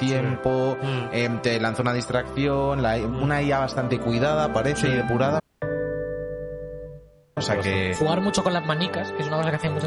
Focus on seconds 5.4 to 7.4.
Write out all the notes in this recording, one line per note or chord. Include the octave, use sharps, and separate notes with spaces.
G#1 D3 B4 D5 A6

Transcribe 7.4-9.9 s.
o sea que... Jugar mucho con las manicas, que es una cosa que hacían mucho